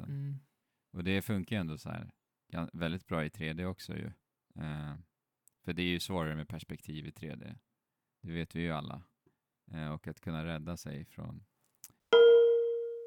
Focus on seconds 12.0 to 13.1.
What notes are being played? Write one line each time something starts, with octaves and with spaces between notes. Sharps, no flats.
A#4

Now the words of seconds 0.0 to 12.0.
Mm. Och det funkar ju ändå så här väldigt bra i 3D också ju. Eh, för det är ju svårare med perspektiv i 3D. Det vet vi ju alla. Eh, och att kunna rädda sig från,